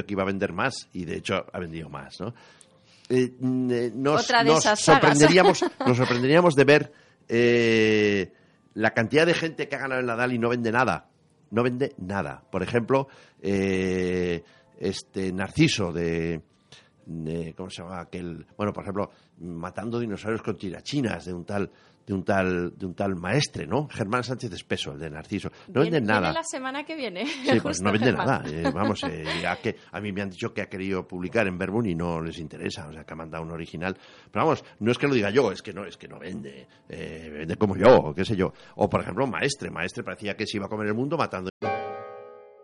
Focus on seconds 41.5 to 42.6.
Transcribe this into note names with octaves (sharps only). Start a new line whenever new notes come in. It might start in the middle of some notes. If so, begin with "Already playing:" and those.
G#4 B4 C#5 D#5 G5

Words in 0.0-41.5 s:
que iba a vender más y de hecho ha vendido más, ¿no? Eh, mm, eh, nos, sorprenderíamos, nos sorprenderíamos de ver eh, la cantidad de gente que ha ganado el Nadal y no vende nada. No vende nada. Por ejemplo, eh, este Narciso de, de, ¿cómo se llama aquel? Bueno, por ejemplo, matando dinosaurios con tirachinas de un tal de un tal de un tal maestre, ¿no? Germán Sánchez Espeso, el de Narciso. No vende nada. Viene la semana que viene. Sí, pues no vende nada. Eh, vamos, eh, ya que a mí me han dicho que ha querido publicar en Verbun y no les interesa, o sea, que ha mandado un original. Pero vamos, no es que lo diga yo, es que no es que no vende, eh, vende como yo, qué sé yo. O por ejemplo, maestre, maestre parecía que se iba a comer el mundo matando